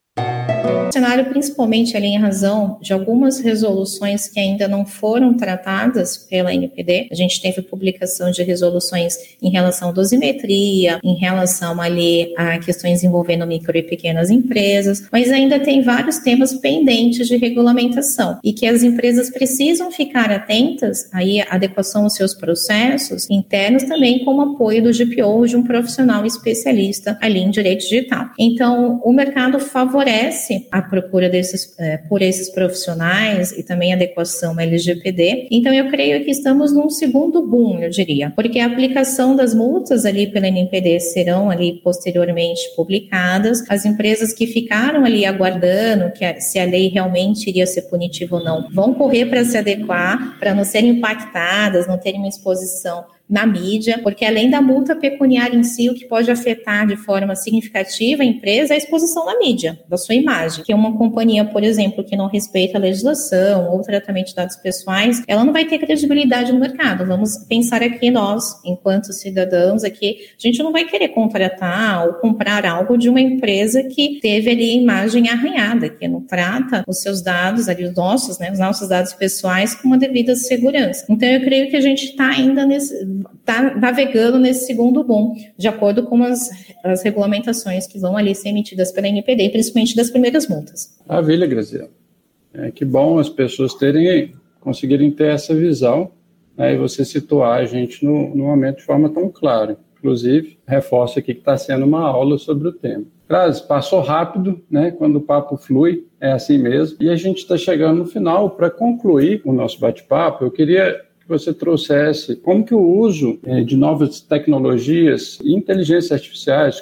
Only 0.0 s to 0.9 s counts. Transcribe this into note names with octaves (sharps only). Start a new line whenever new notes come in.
B2 F#5
E5
F#3 B3